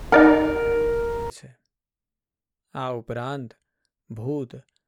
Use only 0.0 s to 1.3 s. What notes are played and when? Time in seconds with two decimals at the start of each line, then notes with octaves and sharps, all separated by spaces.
0.12 D#4 A#4 D5 F#5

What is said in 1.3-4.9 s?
છે. આ ઉપરાંત ભૂત,